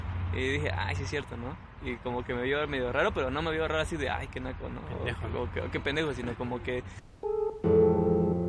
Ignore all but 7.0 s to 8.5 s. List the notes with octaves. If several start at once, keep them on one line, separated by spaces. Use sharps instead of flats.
G#4 A4
A1 F2 E3 G#3 A4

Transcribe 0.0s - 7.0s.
Y dije, ay, sí es cierto, ¿no? Y como que me vio medio raro, pero no me vio raro así de, ay, qué naco, ¿no? O, qué pendejo, sino como que